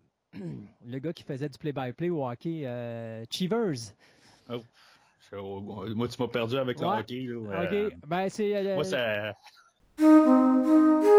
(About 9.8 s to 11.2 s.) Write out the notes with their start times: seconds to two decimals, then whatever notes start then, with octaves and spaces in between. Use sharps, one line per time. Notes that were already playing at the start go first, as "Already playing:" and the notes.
9.99 D#4
10.25 C4
10.64 D#4
11.03 G#4